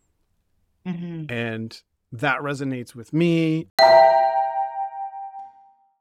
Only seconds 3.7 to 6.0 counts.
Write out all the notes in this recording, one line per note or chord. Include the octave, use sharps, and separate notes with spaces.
E5 G5 A#5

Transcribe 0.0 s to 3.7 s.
Mhm. And that resonates with me.